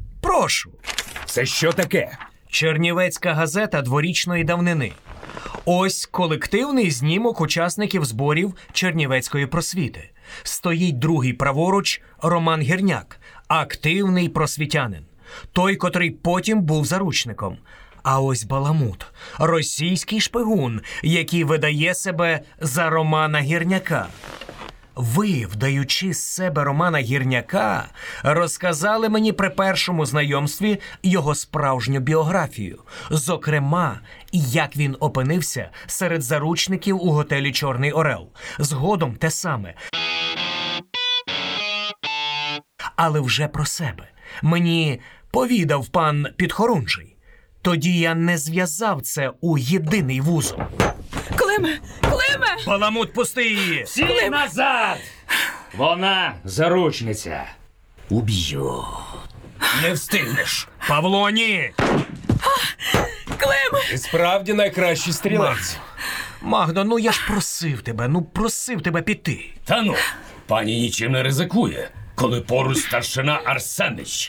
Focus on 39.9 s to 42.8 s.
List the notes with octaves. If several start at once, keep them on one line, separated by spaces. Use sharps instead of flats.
E3 G#4
D#2 F3
B4
F#2 D3
G#4 D#5
D3 A5